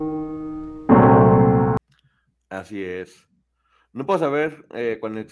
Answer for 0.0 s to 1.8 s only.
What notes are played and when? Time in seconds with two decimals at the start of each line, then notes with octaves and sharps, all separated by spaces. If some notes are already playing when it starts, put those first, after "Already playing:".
Already playing: D#3
0.89 C2 A#2 F#3 A3 C4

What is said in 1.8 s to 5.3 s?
Así es. No puedo saber eh, con,